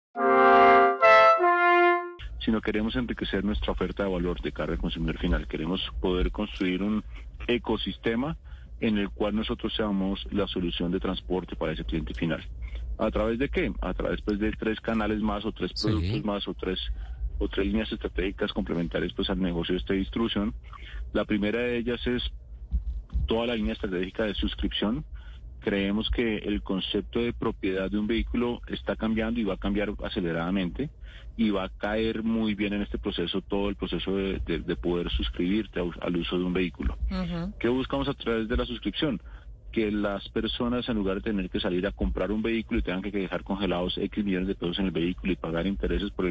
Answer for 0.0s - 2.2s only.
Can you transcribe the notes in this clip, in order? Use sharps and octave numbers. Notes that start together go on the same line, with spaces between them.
A#3 C4 G4 F5
A4 C5 E5
F4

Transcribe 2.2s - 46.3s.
sino queremos enriquecer nuestra oferta de valor de carga al consumidor final. Queremos poder construir un ecosistema en el cual nosotros seamos la solución de transporte para ese cliente final. ¿A través de qué? A través pues, de tres canales más o tres productos más o tres otras líneas estratégicas complementarias pues al negocio de esta distribución. La primera de ellas es toda la línea estratégica de suscripción. Creemos que el concepto de propiedad de un vehículo está cambiando y va a cambiar aceleradamente y va a caer muy bien en este proceso todo el proceso de, poder suscribirte al uso de un vehículo. ¿Qué buscamos a través de la suscripción? Que las personas en lugar de tener que salir a comprar un vehículo y tengan que dejar congelados X millones de pesos en el vehículo y pagar intereses por el